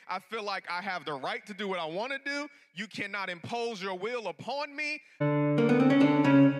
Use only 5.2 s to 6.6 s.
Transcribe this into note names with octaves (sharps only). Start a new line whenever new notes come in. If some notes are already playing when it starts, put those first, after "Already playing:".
Already playing: D3 D4
A#3
B3
C4
C#4
D3 D4
C#3 C#4